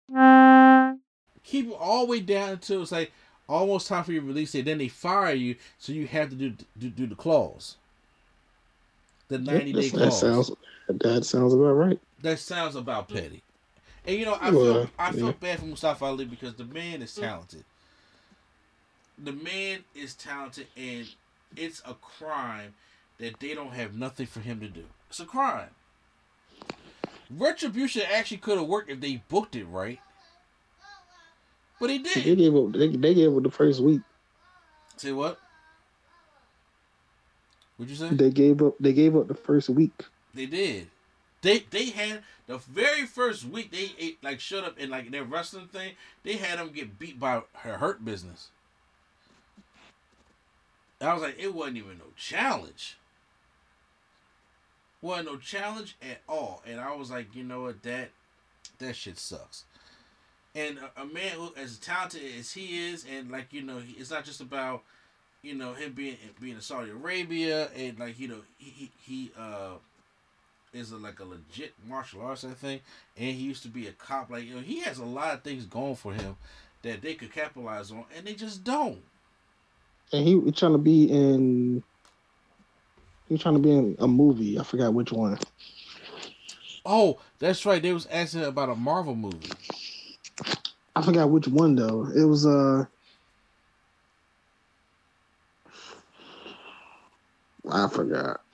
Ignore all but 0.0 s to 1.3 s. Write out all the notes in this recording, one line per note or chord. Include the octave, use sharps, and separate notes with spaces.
C4